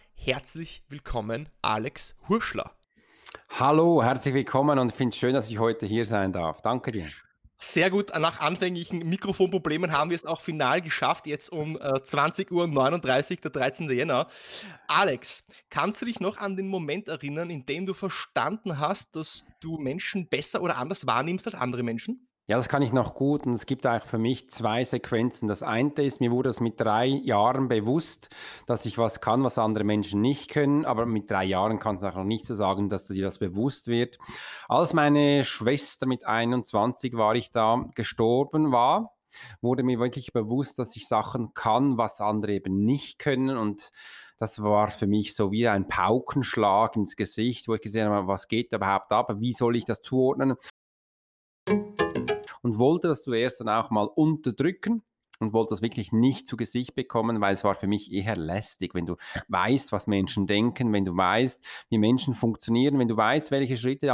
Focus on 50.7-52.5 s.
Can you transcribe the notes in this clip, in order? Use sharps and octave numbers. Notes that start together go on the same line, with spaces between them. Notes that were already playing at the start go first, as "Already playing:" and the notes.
F#3 G#3
E3 F4 G#4 D5
B1
G#4 E5 F#5 G5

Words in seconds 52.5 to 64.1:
Und wollte das zuerst dann auch mal unterdrücken und wollte das wirklich nicht zu Gesicht bekommen, weil es war für mich eher lästig, wenn du weißt, was Menschen denken, wenn du weißt, wie Menschen funktionieren, wenn du weißt, welche Schritte